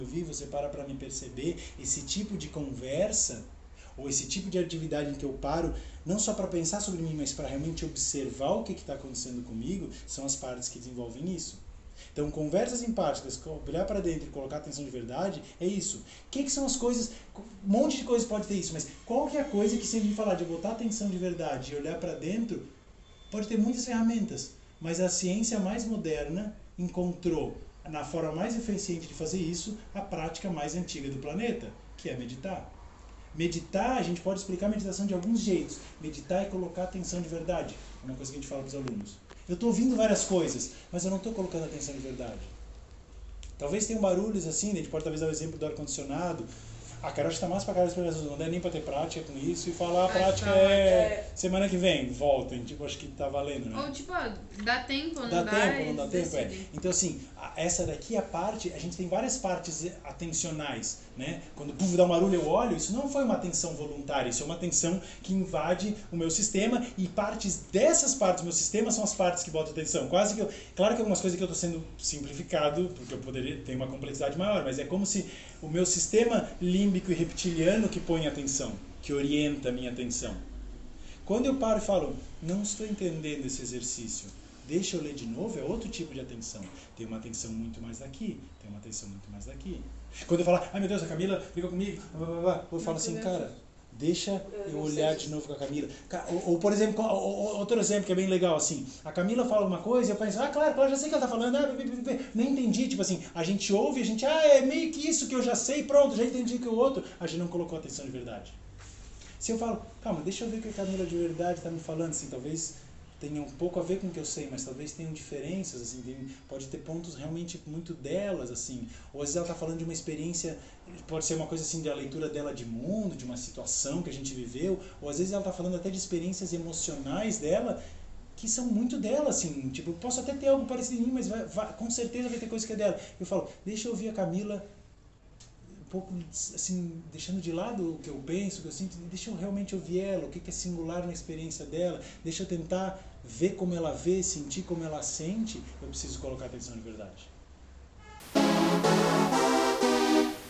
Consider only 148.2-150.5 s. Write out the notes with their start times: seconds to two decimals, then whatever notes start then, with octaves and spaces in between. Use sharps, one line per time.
148.35 F3 G#3 C#4 E4
148.83 E3 G#3 C#4 F#4 A4
149.32 C4 E4 G4 A#4
149.81 B3 D#4 G4